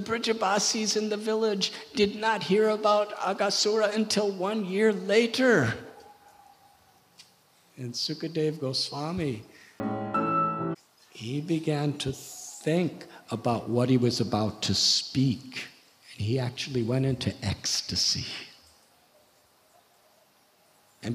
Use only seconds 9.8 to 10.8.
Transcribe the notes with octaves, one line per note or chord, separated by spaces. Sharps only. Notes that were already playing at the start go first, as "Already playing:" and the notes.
Already playing: A2 G#3 C#4
E3 A3 C#4 E6
C3 E3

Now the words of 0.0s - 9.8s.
Brijabasis in the village did not hear about Aghasura until one year later. And Sukadev Goswami,